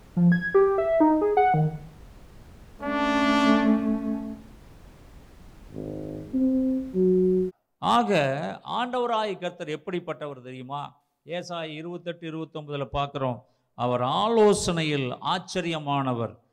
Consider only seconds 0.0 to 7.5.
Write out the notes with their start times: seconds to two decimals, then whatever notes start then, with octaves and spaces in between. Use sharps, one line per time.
0.16 F3
0.32 G#6
0.54 G4
0.78 E5
1.00 D#4
1.21 G#4
1.37 F#5
1.54 D#3
2.83 A3 C#4 D4
5.71 G#1
6.33 C4
6.94 F#3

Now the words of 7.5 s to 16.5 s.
ஆக ஆண்டவராய் கர்த்தர் எப்படிப்பட்டவர் தெரியுமா? ஏசாய் இருபத்தெட்டு இருபத்தொன்பதில் பார்க்குறோம். அவர் ஆலோசனையில் ஆச்சரியமானவர்.